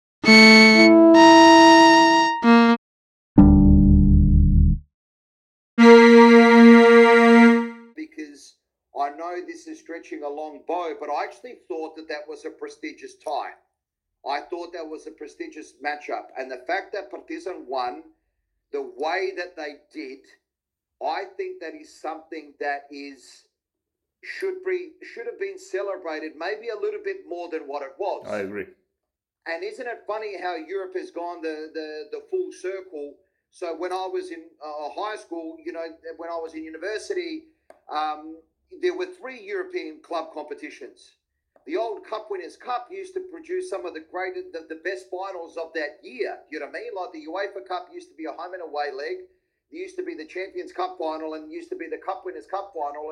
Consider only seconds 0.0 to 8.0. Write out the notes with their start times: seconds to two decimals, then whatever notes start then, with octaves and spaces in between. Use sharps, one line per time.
0.25 A3 C#7
0.77 E4
1.16 A#5
2.44 A#3
3.38 D#1 D2 G3 D4
5.78 A#3 A#4 B6 C7